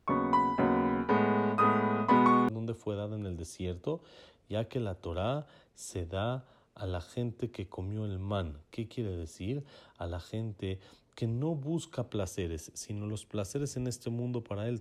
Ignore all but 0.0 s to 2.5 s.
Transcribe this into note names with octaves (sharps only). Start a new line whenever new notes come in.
D#2 C#3 F#3 B3 C#6
B5
D#2 C#3 F#3 B3
A2 G#3 B3
A2 G#3 B3 D#6
B2 G#3 B3 B5
C#6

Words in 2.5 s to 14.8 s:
donde fue dada en el desierto, ya que la Torah se da a la gente que comió el man. ¿Qué quiere decir? A la gente que no busca placeres, sino los placeres en este mundo para él